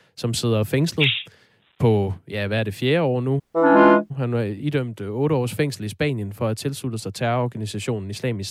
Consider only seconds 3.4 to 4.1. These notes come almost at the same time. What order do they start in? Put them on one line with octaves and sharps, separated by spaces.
E3 D4 C#4 G#3 F4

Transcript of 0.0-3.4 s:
som sidder fængslet på, ja, hvad er det, fjerde år nu.